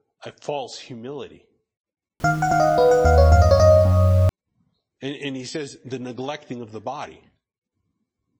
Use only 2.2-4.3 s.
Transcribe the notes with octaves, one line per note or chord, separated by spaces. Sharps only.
D#3 F5
F#5
D#3 F5
D#5
D#3 B4
F#5
D#2 F5
C#5
F#2 F5
D#5
C#5
F#2 D#5
F#2